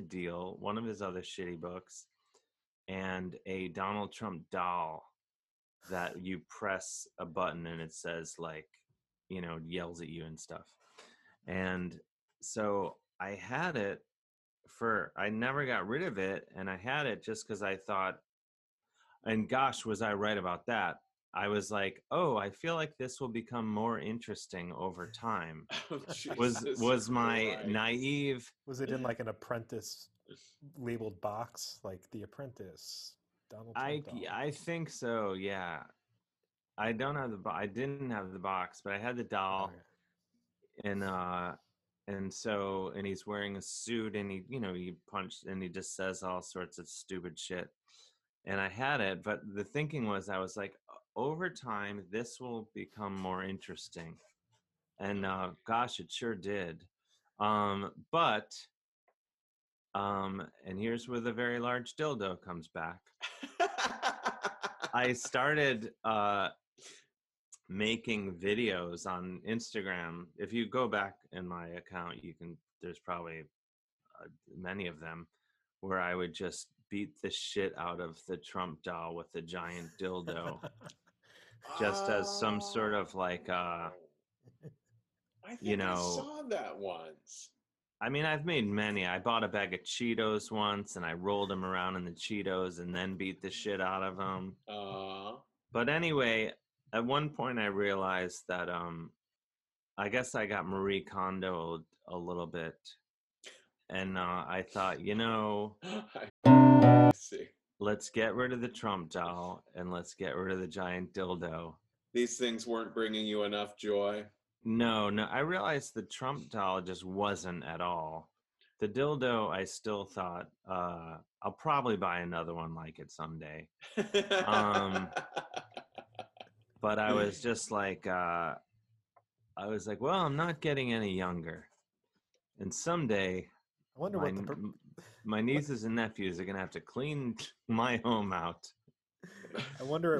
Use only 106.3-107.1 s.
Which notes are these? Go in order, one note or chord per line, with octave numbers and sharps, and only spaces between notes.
C3 D4
B2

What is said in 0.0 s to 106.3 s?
Deal, one of his other shitty books, and a Donald Trump doll that you press a button and it says like, you know, yells at you and stuff. And so I had it for I never got rid of it and I had it just cuz I thought and gosh was I right about that. I was like, "Oh, I feel like this will become more interesting over time." Oh, was was my Christ. naive Was it in like an apprentice labeled box, like The Apprentice? Donald I Trump doll? I think so. Yeah, I don't have the. bo- I didn't have the box, but I had the doll, and uh, and so and he's wearing a suit, and he you know he punched, and he just says all sorts of stupid shit, and I had it, but the thinking was I was like, over time this will become more interesting, and uh, gosh, it sure did, um, but. Um, and here's where the very large dildo comes back. I started uh, making videos on Instagram. If you go back in my account, you can. There's probably uh, many of them where I would just beat the shit out of the Trump doll with the giant dildo, just as some sort of like, uh, I think you I saw that once. I mean, I've made many. I bought a bag of Cheetos once, and I rolled them around in the Cheetos, and then beat the shit out of them. Uh, But anyway, at one point, I realized that um, I guess I got Marie Kondo a little bit, and uh, I thought, you know, I